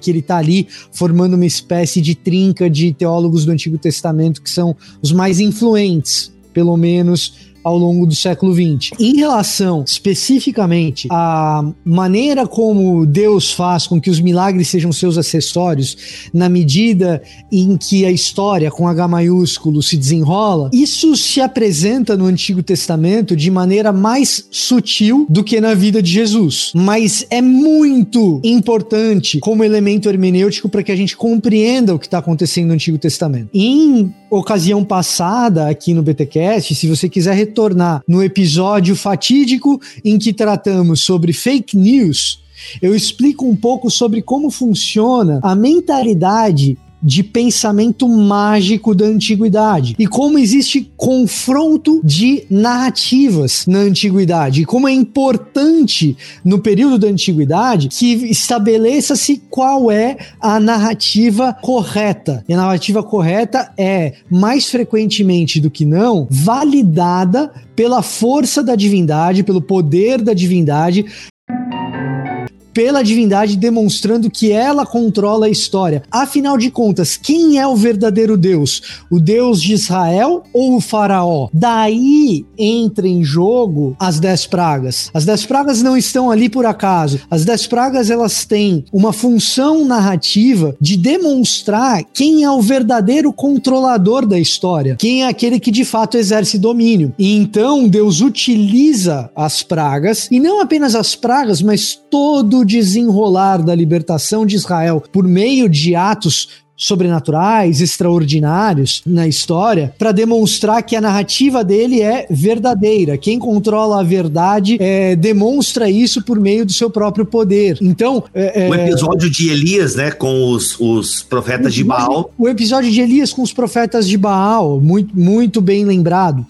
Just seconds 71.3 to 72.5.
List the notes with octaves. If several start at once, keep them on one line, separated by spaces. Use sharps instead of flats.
B3
F2 B2 A#5
A2 C#3 C4 G4 A4
B2 F#4 A4 F#5